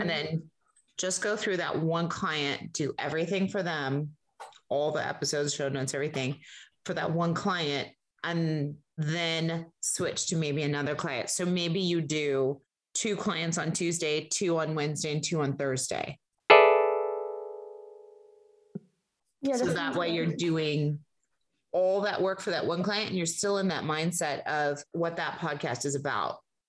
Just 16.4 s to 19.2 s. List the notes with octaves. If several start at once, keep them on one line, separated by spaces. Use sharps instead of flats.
G#4 A4 B4 D5 E5